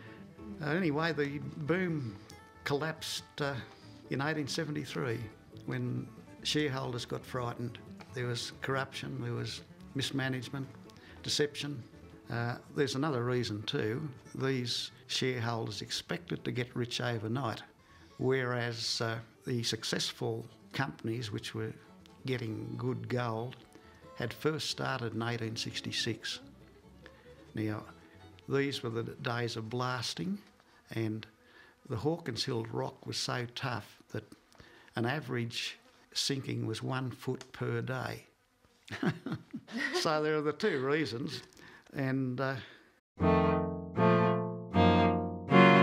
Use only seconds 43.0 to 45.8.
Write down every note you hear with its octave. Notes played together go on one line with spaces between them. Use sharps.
F2 D#3 A3
A#2 F3 A3
F#2 F3 A#3 D#4
C#3 F#3 A#3 F4